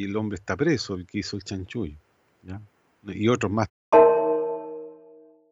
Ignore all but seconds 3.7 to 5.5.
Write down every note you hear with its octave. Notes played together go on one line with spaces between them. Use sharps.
D#4 A#4 C#5 E5 A5 C6